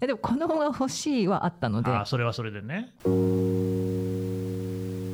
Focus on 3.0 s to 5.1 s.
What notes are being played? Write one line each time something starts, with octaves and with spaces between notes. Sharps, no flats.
G#2 F#3 C#4 F#4 A#4